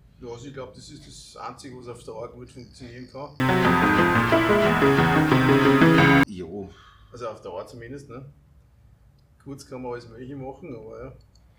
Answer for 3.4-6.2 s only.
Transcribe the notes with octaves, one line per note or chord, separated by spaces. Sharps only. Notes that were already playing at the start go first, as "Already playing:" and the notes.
Already playing: C3
F#3
F2
G#2
F3
A#2
E4
G#3
E2
C#3
E2
D#3
C3
C#3
C#3
E3
C#2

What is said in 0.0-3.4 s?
ja, also ich glaube, das ist das Einzige, was auf Dauer gut funktionieren kann.